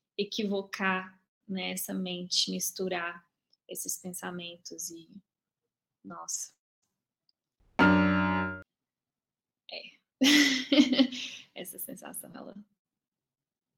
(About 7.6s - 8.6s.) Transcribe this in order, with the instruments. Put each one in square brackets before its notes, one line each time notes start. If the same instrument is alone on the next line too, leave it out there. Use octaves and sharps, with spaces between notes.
[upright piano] F#2 D4 F6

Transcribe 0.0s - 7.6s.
equivocar né, essa mente, misturar esses pensamentos e. Nossa.